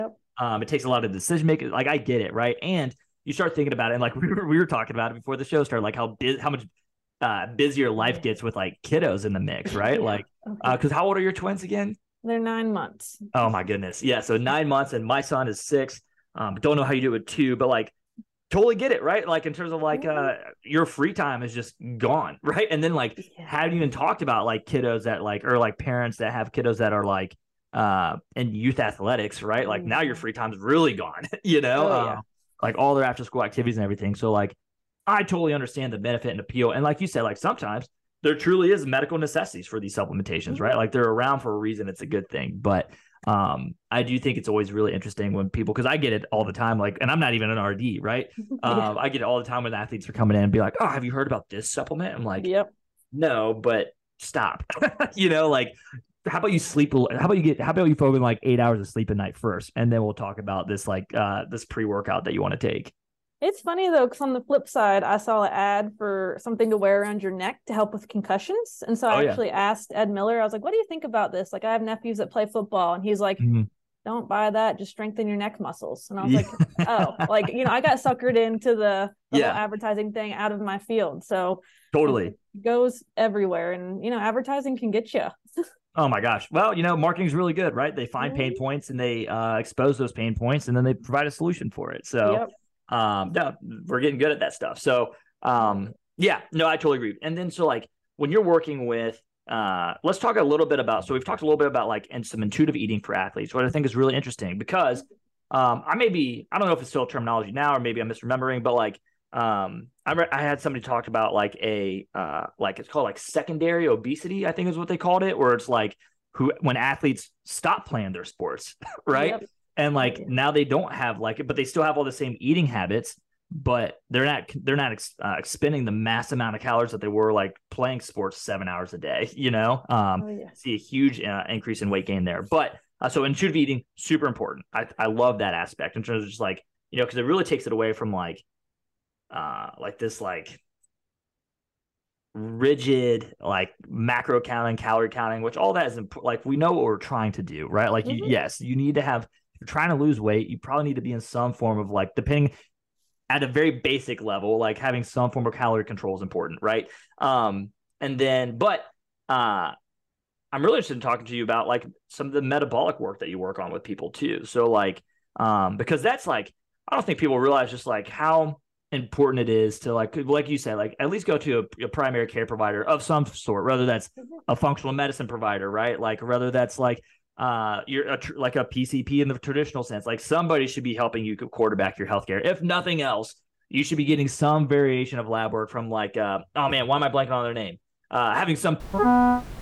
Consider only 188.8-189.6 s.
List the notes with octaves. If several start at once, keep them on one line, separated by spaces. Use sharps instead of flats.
G3
G#4
B3